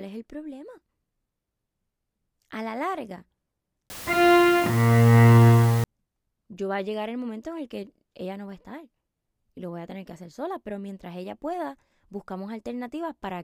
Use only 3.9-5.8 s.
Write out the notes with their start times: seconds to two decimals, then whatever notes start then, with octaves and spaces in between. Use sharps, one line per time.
4.11 F4
4.68 A#2